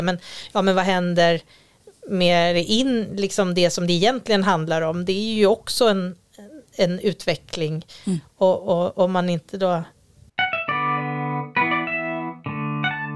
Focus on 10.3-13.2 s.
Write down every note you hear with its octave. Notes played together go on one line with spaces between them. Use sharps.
F#5
E5
D3 B3 D5
E3 B3 B4
D5
E5
D3 A3
F#5
A5